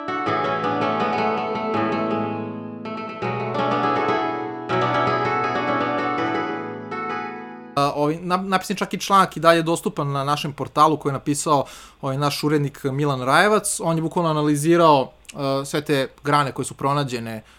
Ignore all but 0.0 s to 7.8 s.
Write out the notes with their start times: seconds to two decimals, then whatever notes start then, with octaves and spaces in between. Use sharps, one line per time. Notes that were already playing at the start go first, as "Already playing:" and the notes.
Already playing: D4 E4
0.08 F#4 A4
0.26 A2 E3 E4 G#4
0.44 C#4 E4
0.64 B3 D4
0.81 A3 C#4
1.00 G#3 B3
1.13 B3
1.18 A3
1.37 A3
1.55 A3
1.74 A2 E3 G#3
1.92 A3
2.11 G#3
2.85 A3
2.97 A3
3.09 A3
3.22 B2 F#3 G#3
3.40 A3
3.54 A3 C#4 D4
3.71 B3 D4
3.83 E4 G#4
3.95 F#4 A4
4.08 E4 G#4
4.69 B2 F#3 C#4 E4
4.81 B3 D4
4.94 C#4 E4
5.07 E4 G#4
5.25 F#4 A4
5.44 E4 G#4
5.55 D4 F#4
5.67 C#4 E4
5.80 B3 D4
5.98 F#4 A4
6.18 A2 E3 B4
6.26 A4
6.34 G#4 B4
6.91 F#4 A4
7.09 G#4 B4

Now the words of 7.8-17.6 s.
ovaj, napisan čak i članak i dalje dostupan na našem portalu koji je napisao ovaj, naš urednik Milan Rajevac. On je bukvalno analizirao uh, sve te grane koje su pronađene